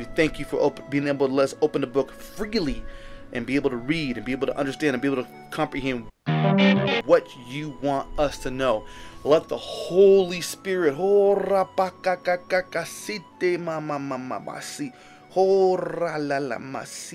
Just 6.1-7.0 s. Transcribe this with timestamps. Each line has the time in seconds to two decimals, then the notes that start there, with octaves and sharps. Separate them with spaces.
6.28 D#2
6.44 G3
6.60 C4 D4
6.76 C#2
6.87 A#3 C#4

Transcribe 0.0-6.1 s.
thank you for open, being able to let us open the book freely and be able to read and be able to understand and be able to comprehend